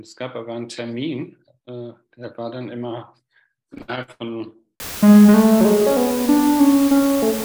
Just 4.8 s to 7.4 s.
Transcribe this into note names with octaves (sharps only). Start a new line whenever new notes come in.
G#3
G#3
A3
F#3
G#3
C#4
B3
D4
C#4
C#4
A3